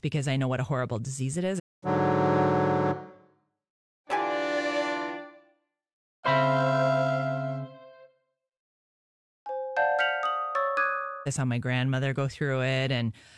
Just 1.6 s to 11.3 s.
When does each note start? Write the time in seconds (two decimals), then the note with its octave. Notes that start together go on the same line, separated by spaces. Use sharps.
1.85 G#2 D3 F#3
4.10 D3 E3 D4 F4 G4 D5 G5 G#5
6.26 C#3 C4 C5 E5 F5 B5
9.46 C5 G#5
9.77 D5 F5 F#5 A5 G6
9.99 F6 G6 B6 C#7 F7 F#7
10.23 D#6 F#7
10.55 C#5 C#6 E6 A6
10.77 D6 D#6 F#6 G#6 D#7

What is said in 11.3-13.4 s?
I saw my grandmother go through it and